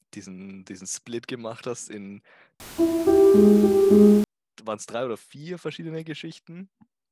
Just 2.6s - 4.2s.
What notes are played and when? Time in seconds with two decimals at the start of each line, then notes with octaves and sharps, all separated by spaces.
2.78 E4
3.07 G4
3.34 G#3
3.63 G4
3.90 G#3